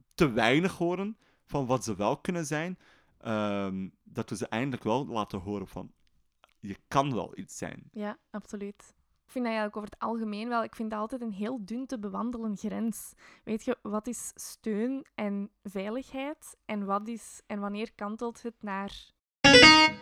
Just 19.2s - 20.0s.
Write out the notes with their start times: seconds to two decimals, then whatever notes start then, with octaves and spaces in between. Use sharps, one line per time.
19.45 C#4
19.54 B4
19.62 D#4